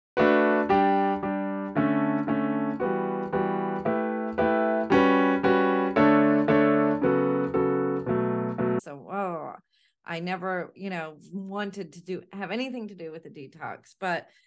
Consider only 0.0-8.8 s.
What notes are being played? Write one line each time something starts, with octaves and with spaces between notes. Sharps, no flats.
A3 D4 F#4 B4
G3 D4 G4
G3 D4 G4
D3 A3 C#4
D3 A3 C#4
E3 G3 B3 F#4
E3 G3 B3 F#4
A3 E4 G4 B4
A3 E4 G4 B4
G3 C#4 F#4 B4
G3 C#4 F#4 B4
D3 A3 D4 A4 C#5
D3 A3 D4 A4 C#5
C#3 F#3 B3 F#4 A4
C#3 F#3 B3 F#4 A4
B2 F#3 A3
B2 F#3 A3